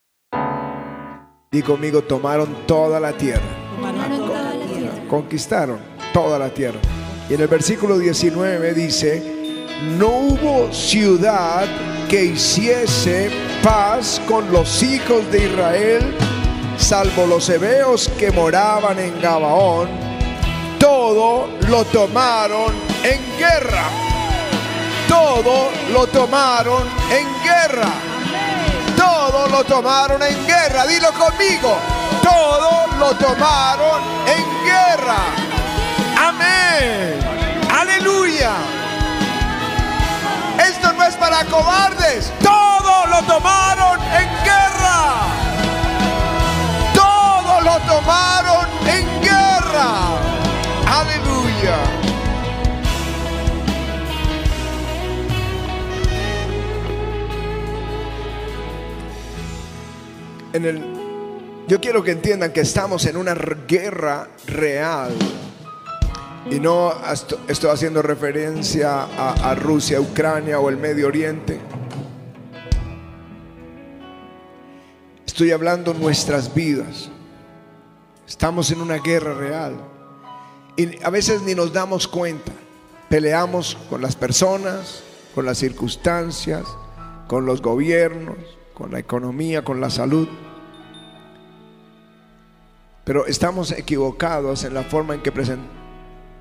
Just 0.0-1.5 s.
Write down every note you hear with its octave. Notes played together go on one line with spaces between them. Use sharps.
D2 C#3 B3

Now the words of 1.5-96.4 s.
Y conmigo, tomaron toda la tierra. Tomaron toda la tierra. Conquistaron toda la tierra. Y en el versículo 19 dice, no hubo ciudad que hiciese paz con los hijos de Israel, salvo los hebeos que moraban en Gabaón, todo lo tomaron en guerra. Todo lo tomaron en guerra. Todo lo tomaron en guerra. Dilo conmigo. Todo lo tomaron en guerra. Amén. Aleluya. Esto no es para cobardes. Todo lo tomaron en guerra. Lo tomaron en guerra. Aleluya. En el yo quiero que entiendan que estamos en una guerra real. Y no esto- estoy haciendo referencia a, a Rusia, Ucrania o el Medio Oriente. Estoy hablando nuestras vidas. Estamos en una guerra real. Y a veces ni nos damos cuenta. Peleamos con las personas, con las circunstancias, con los gobiernos, con la economía, con la salud. Pero estamos equivocados en la forma en que present-